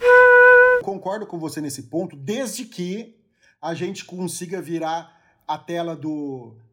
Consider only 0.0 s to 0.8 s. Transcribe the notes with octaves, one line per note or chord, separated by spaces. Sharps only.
B4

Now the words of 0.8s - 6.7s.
concordo com você nesse ponto, desde que a gente consiga virar a tela do,